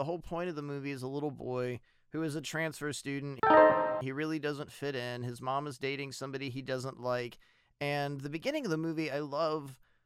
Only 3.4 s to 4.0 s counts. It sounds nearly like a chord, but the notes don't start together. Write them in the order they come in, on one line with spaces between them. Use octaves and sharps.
A4 G5 D#4 D#5 C5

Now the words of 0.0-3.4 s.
whole point of the movie is a little boy who is a transfer student.